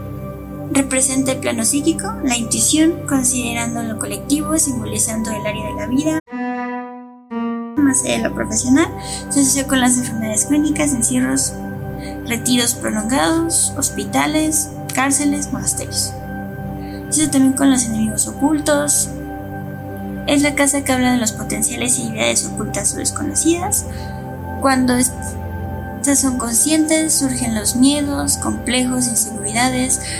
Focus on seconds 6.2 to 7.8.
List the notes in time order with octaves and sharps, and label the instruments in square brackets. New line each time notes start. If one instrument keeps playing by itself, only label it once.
[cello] B3
A#3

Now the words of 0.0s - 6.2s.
representa el plano psíquico, la intuición, considerando lo colectivo, simbolizando el área de la vida,